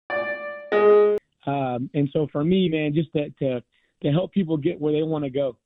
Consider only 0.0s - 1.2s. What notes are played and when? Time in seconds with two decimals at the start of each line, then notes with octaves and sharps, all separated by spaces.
0.10 D5
0.72 G#3